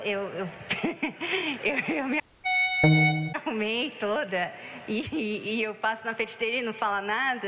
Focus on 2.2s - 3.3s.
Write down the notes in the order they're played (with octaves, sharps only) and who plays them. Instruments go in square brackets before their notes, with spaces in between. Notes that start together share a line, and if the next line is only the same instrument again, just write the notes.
[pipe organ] F#5
[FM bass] D#3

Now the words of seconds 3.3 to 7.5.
arrumei toda e, e, eu passo na pedisteira e não fala nada.